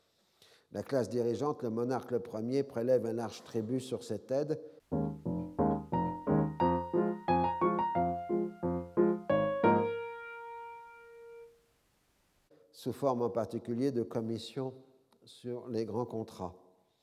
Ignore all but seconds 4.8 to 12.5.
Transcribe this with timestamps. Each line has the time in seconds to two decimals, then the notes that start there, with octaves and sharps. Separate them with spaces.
4.91 D#2 D#3 G#3 C#4
5.26 F1
5.59 D#2 D#3 G#3 C#4
5.92 F1 A#5
6.27 D#2 D#3 G#3 C#4
6.60 F2 A#5
6.93 F3 G#3 F4
7.28 F2 G#5
7.44 A#5
7.61 F3 G#3 F4 C#6
7.79 A#5
7.95 F2 F5
8.29 F3 G#3 F4
8.63 F2
8.97 F3 G#3 F4
9.29 G#1 C#5
9.63 G#2 F3 A#3 D#4 A#4